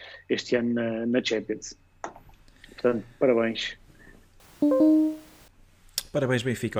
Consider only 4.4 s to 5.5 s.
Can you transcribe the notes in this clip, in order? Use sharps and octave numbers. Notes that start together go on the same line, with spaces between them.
D4
C5
D#4